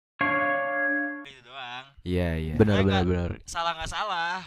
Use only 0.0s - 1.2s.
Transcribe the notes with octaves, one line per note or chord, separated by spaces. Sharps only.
D4 C#5 F5 C#6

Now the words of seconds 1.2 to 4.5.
iya, iya. Benar benar benar. Salah nggak salah.